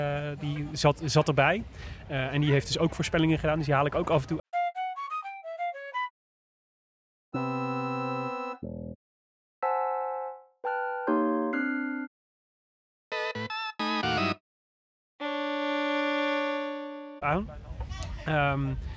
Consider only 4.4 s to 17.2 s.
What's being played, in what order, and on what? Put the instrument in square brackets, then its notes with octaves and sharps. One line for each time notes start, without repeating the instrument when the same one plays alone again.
[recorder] F5
F#5
C#6
D#6
G5
E5
F5
C#5
B5
[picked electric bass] C3 [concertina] B3 C4 E6
[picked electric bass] E1
[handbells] C5 F#5 G#5 A5 E6 B6
B4 G5 A5 F6 F#6
A#3 D#4 G4 C#5 C6 G6
C4 D4 F6 F#6 C7
[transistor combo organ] A4 B4 D#5
A2 B4
A5 E6
A3 D#4 G#5 B5 D#6
D#2 A2 F#4 F5 F#5 D6
G2 F#3 D#4 E4 E5 D#6
[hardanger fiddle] D4 C#5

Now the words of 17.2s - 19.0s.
aan. Ehm,